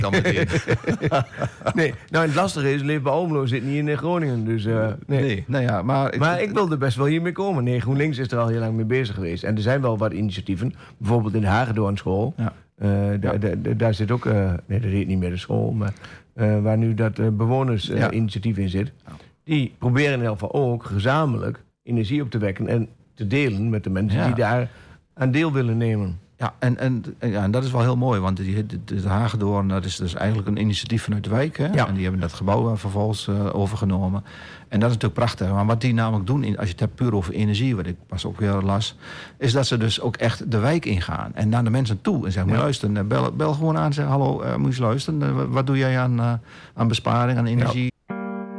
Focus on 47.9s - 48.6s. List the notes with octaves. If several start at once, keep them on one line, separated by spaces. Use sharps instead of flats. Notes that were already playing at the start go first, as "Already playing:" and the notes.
G3 A#3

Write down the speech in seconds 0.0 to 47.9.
ik dan meteen. nee, nou het lastige is, Leef bij Almelo zit niet in eh, Groningen. Dus, eh, nee. Nee, nou ja, maar... Maar ik wilde best wel hiermee komen. Nee, GroenLinks is er al heel lang mee bezig geweest. En er zijn wel wat initiatieven. Bijvoorbeeld in de Hagedoornschool. Ja. Eh, da- da- da- daar zit ook... eh, nee, dat heet niet meer de school. Maar eh, waar nu dat eh, Ja. bewonersinitiatief in zit. Die proberen in ieder geval ook gezamenlijk energie op te wekken. En te delen met de mensen Ja. die daar aan deel willen nemen. Ja, en, en, ja, en dat is wel heel mooi, want die, Hagedoorn, dat is dus eigenlijk een initiatief vanuit de wijk. Hè? Ja. En die hebben dat gebouw vervolgens overgenomen. En dat is natuurlijk prachtig. Maar wat die namelijk doen, in, als je het hebt puur over energie, wat ik pas ook weer las, is dat ze dus ook echt de wijk ingaan. En naar de mensen toe. En zeggen, luisteren, eh, bel, bel gewoon aan en zeg, hallo, eh, moet je luisteren. Eh, wat doe jij aan, aan besparing, aan energie?